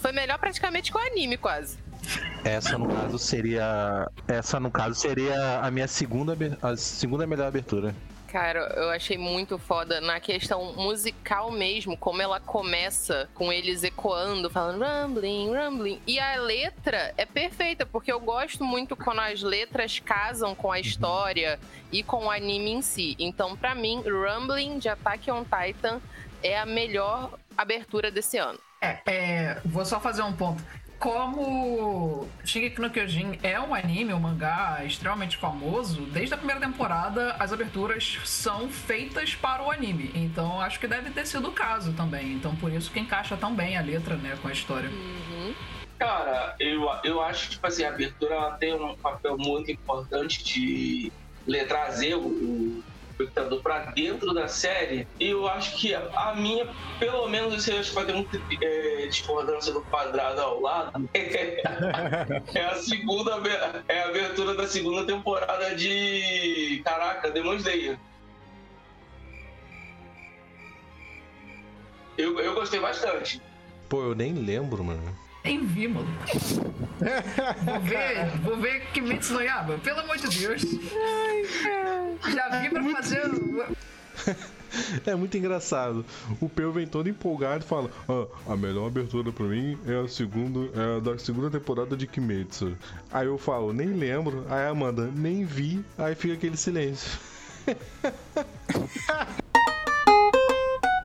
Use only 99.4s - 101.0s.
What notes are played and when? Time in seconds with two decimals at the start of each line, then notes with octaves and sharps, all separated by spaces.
99.55 A#5
99.67 D#5
99.87 D5
100.07 G#4
100.33 C5
100.49 C5
100.83 F#5